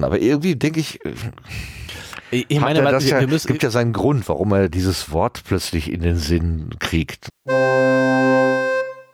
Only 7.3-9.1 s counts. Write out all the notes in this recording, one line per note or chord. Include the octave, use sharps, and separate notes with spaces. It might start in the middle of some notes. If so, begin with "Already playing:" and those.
C3 C5